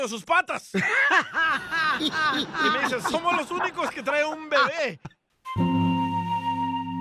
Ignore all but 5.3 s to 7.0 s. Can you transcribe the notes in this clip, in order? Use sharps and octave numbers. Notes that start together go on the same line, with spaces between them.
C6
G#2 F3 C4 A#5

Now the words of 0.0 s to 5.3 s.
de sus patas. y me dice, somos los únicos que trae un bebé.